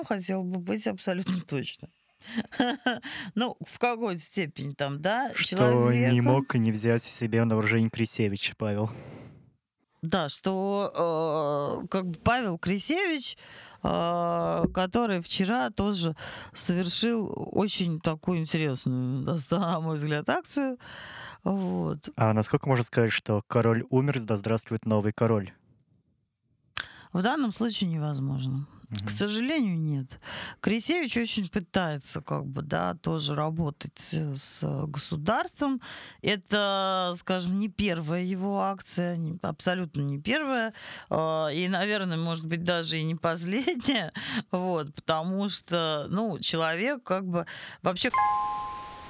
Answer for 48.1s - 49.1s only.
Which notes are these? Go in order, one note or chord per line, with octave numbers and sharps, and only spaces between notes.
G#5 C6